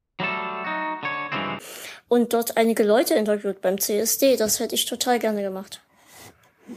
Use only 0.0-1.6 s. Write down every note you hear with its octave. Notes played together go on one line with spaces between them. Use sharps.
F#3 G3 A3 A4
D#4 F#4
D3 C#5
G2 C#3 E3 F3 G#3 C4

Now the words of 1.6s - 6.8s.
und dort einige Leute interviewt beim CSD. Das hätte ich total gerne gemacht.